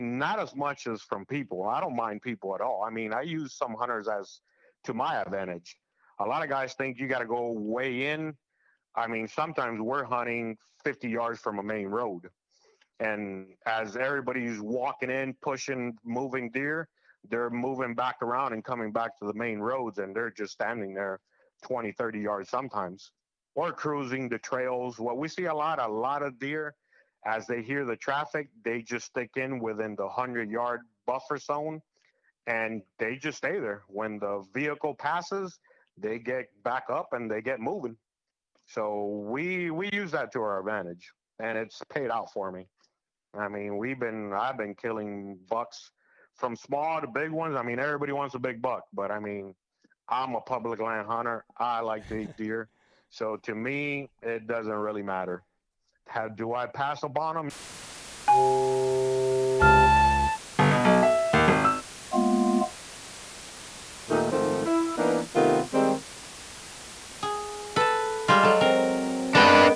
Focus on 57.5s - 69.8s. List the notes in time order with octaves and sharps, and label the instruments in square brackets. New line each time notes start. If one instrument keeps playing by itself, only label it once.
[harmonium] C3 [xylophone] G#5
[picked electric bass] C#2 [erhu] A5 [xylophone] F6
[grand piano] G1
B2
B1
E5
D#2
G#1
E6
[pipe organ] G#3 A#3 B3 F4
[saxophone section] D#2 A#2 A3 D#4
G#2 D#3 F3 A3 C4
E4
E3 A#3 B3 D4 D#4
C3 D#3 A3 B3 F4
D#3 G3 G#3 C4
[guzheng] G#4
[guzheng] A4 A5 [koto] B4
[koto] G3 F4 [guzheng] G#3
[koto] F#3 A4
[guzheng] C4 [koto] A#4
[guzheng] G#3 A#4 [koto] B3 G5 [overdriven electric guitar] D4 B4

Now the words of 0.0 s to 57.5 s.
Not as much as from people. I don't mind people at all. I mean, I use some hunters as to my advantage. A lot of guys think you got to go way in. I mean, sometimes we're hunting 50 yards from a main road. And as everybody's walking in, pushing, moving deer, they're moving back around and coming back to the main roads and they're just standing there 20, 30 yards sometimes or cruising the trails. What we see a lot, a lot of deer, as they hear the traffic, they just stick in within the 100 yard buffer zone and they just stay there. When the vehicle passes, they get back up and they get moving. So we we use that to our advantage, and it's paid out for me. I mean, we've been I've been killing bucks from small to big ones. I mean, everybody wants a big buck, but I mean, I'm a public land hunter. I like to eat deer, so to me, it doesn't really matter. How, do I pass up on them?